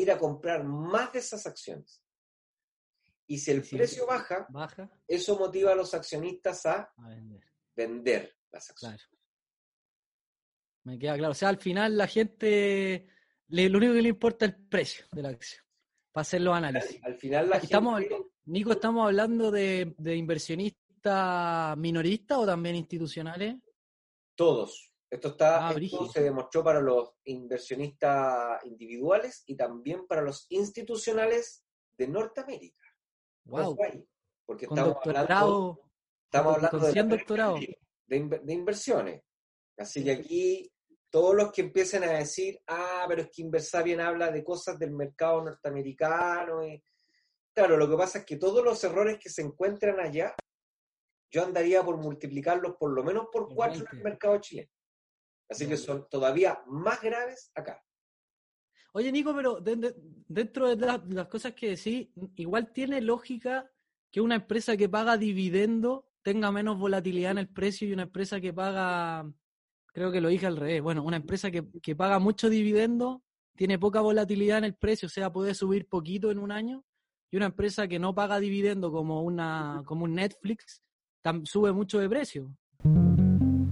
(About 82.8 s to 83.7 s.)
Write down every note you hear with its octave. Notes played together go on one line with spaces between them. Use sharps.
D#3
F#2 F3
C#3
F#3
C4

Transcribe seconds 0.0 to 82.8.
ir a comprar más de esas acciones. Y si el precio baja, eso motiva a los accionistas a, vender. las acciones. Me queda claro. O sea, al final la gente, lo único que le importa es el precio de la acción, para hacer los análisis. Al, final la estamos, Nico, ¿estamos hablando de, inversionistas minoristas o también institucionales? Todos. Esto, está, ah, esto se demostró para los inversionistas individuales y también para los institucionales de Norteamérica. Wow. Porque estamos hablando, estamos hablando de, doctorado. De, inversiones. Así que aquí todos los que empiecen a decir, ah, pero es que Inversabien habla de cosas del mercado norteamericano. Y... Claro, lo que pasa es que todos los errores que se encuentran allá, yo andaría por multiplicarlos por lo menos por cuatro en el mercado chileno. Así que son todavía más graves acá. Oye, Nico, pero dentro de las, cosas que decís, igual tiene lógica que una empresa que paga dividendo tenga menos volatilidad en el precio y una empresa que paga, creo que lo dije al revés, bueno, una empresa que, paga mucho dividendo tiene poca volatilidad en el precio, o sea, puede subir poquito en un año, y una empresa que no paga dividendo como, una, como un Netflix sube mucho de precio.